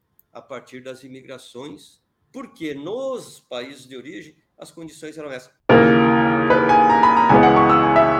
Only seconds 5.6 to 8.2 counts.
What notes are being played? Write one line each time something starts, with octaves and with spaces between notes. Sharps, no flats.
D#2 C#3 E3 A#3 A#4
B4
G#5
A#5
B5
A#5
C#2 C#3 E3 G#3 B3 G#5
F#5
C#6
E6
G#5
E5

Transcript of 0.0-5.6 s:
a partir das imigrações porque nos países de origem as condições eram essas.